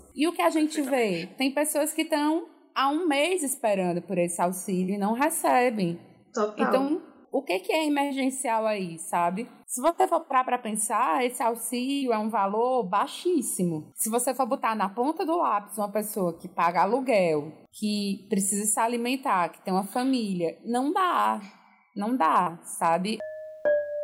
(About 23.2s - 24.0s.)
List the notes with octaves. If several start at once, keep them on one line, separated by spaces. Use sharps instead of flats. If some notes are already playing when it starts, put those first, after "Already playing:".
Already playing: D#5
D5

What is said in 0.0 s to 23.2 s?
E o que a gente vê? Tem pessoas que estão há um mês esperando por esse auxílio e não recebem. Total. Então, o que, que é emergencial aí, sabe? Se você for parar para pensar, esse auxílio é um valor baixíssimo. Se você for botar na ponta do lápis uma pessoa que paga aluguel, que precisa se alimentar, que tem uma família, não dá. Não dá, sabe?